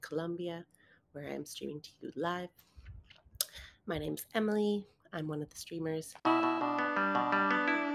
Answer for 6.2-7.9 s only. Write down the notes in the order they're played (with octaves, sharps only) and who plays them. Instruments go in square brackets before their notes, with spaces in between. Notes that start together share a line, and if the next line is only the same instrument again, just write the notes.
[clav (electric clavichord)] B2 [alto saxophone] E4
[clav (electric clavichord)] B2
[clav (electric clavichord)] B2 [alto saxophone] D4
[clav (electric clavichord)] B3
G3
B2
G3
B3
E4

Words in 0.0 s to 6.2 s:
Colombia, where I'm streaming to you live. My name's Emily. I'm one of the streamers